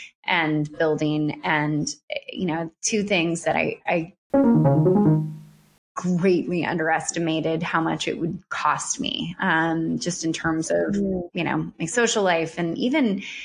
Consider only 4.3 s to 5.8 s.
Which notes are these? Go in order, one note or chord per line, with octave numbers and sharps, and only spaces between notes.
C#4
A#3
D#3
C#3
D#3
F#3
G#3
D#3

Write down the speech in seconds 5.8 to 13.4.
greatly underestimated how much it would cost me um, just in terms of mm. you know my social life and even